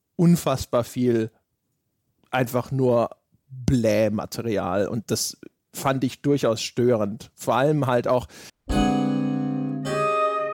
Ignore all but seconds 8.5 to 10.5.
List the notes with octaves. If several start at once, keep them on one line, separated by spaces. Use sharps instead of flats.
G2 D3 G#3 C4 G#4 F#5
C#4 G4 G#4 D#5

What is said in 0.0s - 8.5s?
unfassbar viel einfach nur Bläh-Material und das fand ich durchaus störend. Vor allem halt auch,